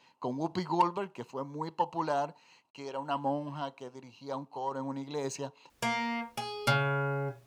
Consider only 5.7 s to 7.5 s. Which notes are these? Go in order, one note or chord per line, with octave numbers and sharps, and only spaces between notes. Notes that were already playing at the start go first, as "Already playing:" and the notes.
A#3
G#4
C#3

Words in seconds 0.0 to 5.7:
con Whoopi Goldberg, que fue muy popular, que era una monja que dirigía un coro en una iglesia.